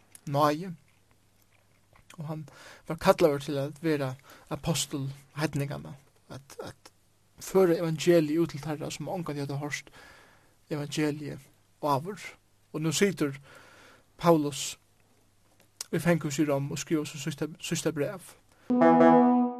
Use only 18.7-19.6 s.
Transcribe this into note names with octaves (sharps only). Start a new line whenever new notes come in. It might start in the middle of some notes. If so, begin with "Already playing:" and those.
Already playing: B3
E3
E3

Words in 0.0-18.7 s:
nøye. Og han var kallaver til at vera apostelhetningene, at, at føre evangeliet ut til terra som ångan hadde hørst evangeliet over. Og nå sitter Paulus vi fengur sig om og skriva oss sista brev.